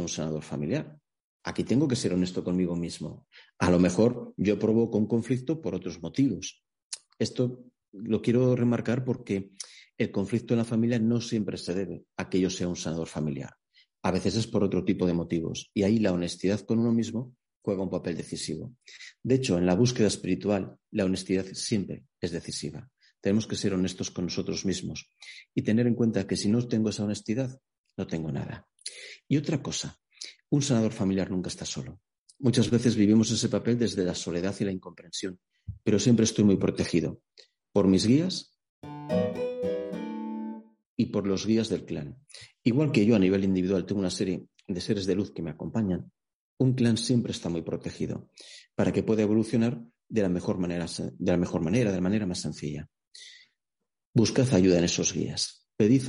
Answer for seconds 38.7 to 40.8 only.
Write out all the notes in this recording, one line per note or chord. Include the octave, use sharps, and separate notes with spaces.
D3
G#2 F#3 A#3 B4 D#5
B3 A#4 B4
G3 D#4 G4 C#5
A3 D4 E4 A#4